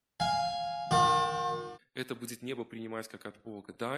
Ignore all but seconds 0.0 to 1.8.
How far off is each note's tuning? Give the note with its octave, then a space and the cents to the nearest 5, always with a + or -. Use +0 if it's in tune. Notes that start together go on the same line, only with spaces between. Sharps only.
F5 +0 G#5 +0
D#3 +0 F4 +45 D6 +30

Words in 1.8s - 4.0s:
это будет небо принимать как от Бога. Да,